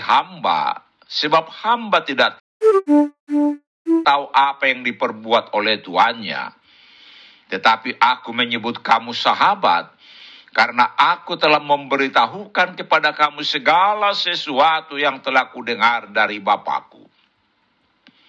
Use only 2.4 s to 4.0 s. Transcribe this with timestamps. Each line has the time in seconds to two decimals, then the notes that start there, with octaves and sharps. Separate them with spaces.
2.62 A4
2.73 G4
2.87 D4
3.30 D4
3.87 E4